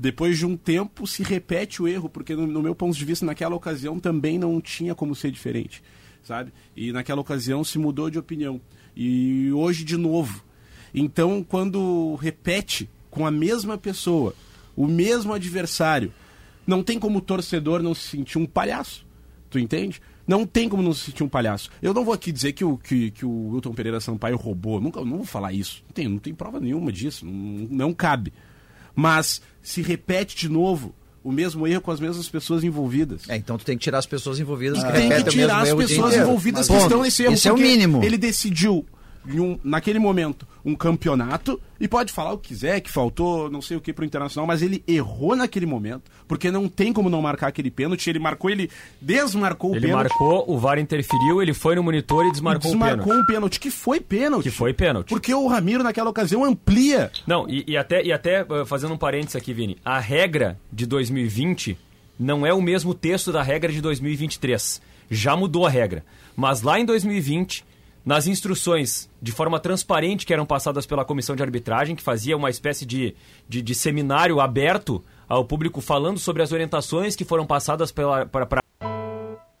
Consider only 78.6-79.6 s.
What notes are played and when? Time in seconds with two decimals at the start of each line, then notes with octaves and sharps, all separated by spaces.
78.81 G#2 A3 E5 B5